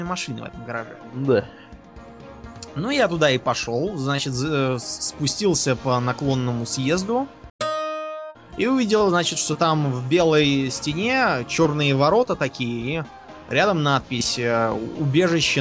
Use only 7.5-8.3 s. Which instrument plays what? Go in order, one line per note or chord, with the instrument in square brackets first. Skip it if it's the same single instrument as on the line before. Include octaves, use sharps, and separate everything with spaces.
[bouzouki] D#4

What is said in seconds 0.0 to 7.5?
машины в этом гараже. Да. Ну, я туда и пошел, значит, э, спустился по наклонному съезду